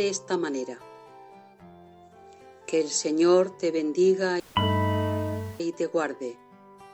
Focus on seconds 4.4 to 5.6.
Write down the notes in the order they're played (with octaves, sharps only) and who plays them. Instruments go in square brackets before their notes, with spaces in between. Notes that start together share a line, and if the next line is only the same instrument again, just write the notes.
[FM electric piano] G2 [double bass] A3 [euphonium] D#4 [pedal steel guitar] B5